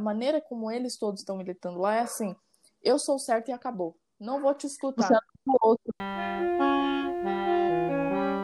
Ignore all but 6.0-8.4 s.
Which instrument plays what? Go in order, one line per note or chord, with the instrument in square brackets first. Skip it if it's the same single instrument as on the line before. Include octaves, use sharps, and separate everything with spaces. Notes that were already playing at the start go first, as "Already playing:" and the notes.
Already playing: [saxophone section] G3
F4
F4
C#4
F4
F4
G3
F4
E3
C#4
G3